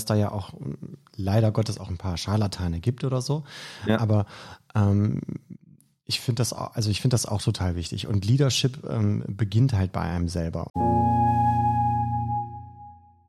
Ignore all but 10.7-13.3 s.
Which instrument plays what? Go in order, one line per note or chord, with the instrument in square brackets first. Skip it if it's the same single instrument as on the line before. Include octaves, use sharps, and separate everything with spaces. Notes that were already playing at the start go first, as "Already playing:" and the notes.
[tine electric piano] F2 A#2 [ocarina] G#5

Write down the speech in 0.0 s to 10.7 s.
da ja auch leider Gottes auch ein paar Scharlatane gibt oder so. Ja. Aber ähm, ich finde das, auch, also ich finde das auch total wichtig. Und Leadership ähm, beginnt halt bei einem selber.